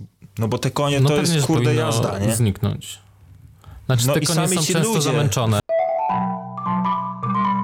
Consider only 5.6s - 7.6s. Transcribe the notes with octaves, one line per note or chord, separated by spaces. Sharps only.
E5
F#5
G5
A5
B2 F#3 G5 B5
D6
B2 F#3 A5 C6
B5 D6
B2 G3 D6
C6
B5